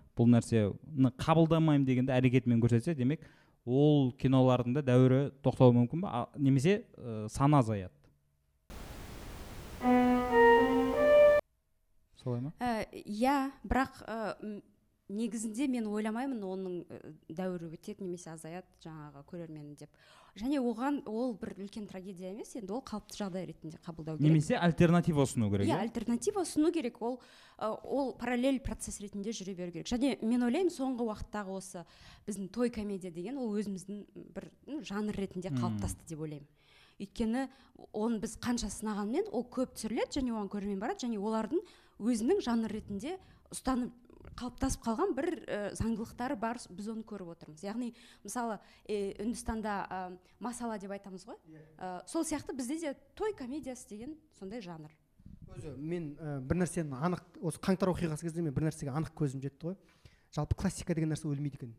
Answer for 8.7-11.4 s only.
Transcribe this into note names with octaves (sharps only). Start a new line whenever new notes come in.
B3
A#4
C4
D5